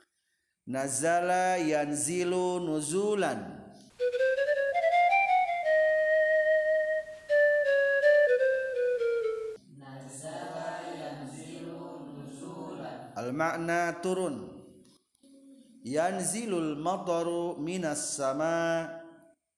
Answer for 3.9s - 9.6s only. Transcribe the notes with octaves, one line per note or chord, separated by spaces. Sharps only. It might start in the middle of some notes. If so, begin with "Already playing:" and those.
B4
B4
C5
C#5
D5
C#5
F5
E5
F5
G5
F#5
F5
D#5
D5
C#5
D5
B4
C5
B4
A#4
A4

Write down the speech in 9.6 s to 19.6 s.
Nazala yanzilu nuzulan. Al makna turun yanzilul mataru minas sama.